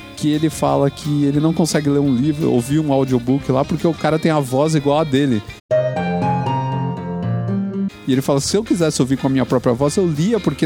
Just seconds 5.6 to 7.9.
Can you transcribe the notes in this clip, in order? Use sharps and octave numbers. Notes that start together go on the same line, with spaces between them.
C3 D#5
F2 G5
C3 G#5
C3 A#5
F2
F2
A#2
G3
G3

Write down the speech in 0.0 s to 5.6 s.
que ele fala que ele não consegue ler um livro, ouvir um audiobook lá, porque o cara tem a voz igual a dele.